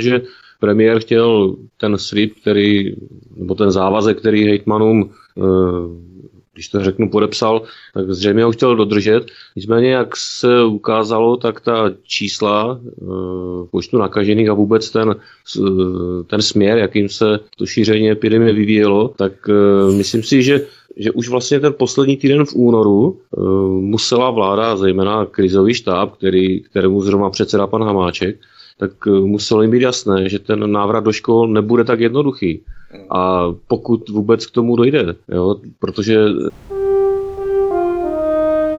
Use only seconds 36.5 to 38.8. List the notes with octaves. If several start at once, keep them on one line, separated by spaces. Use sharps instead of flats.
G4
G4
F4
D#4